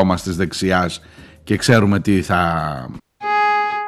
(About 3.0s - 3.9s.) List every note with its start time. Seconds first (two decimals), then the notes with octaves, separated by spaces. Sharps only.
3.24 G#4